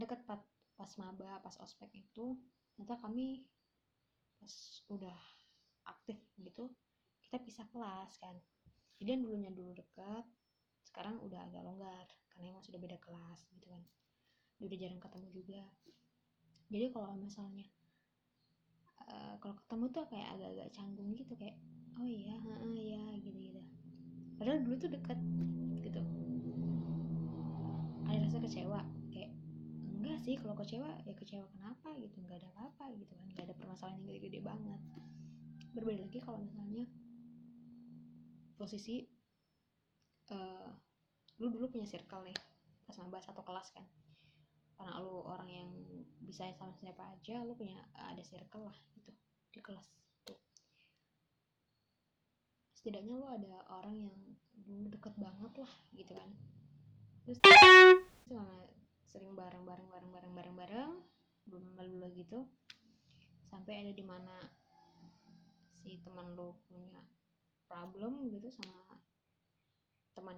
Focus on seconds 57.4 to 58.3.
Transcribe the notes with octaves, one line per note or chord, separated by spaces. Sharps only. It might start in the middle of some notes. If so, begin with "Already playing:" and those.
G4
F5
G#5
F#4